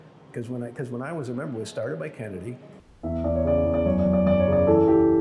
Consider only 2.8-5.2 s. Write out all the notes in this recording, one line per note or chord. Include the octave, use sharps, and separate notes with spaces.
E2 E5
E2 D5
C#5
C#3 D5
E2
D5
F#2 C#5
D5
F#2
D5
F#2 D5
C#5
C#3 D5
E3 A4
E3 G4